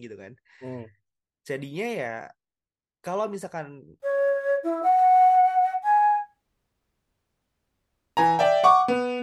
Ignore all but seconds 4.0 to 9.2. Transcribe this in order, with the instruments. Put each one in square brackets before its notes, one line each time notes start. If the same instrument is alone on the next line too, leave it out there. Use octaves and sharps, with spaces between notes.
[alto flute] C#5
E4
F#5
G#5
[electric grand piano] E3 G#5 A#5
D5 E5 G5
F#5 C#6 D6
B3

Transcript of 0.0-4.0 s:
gitu kan. Hmm. Jadinya ya kalau misalkan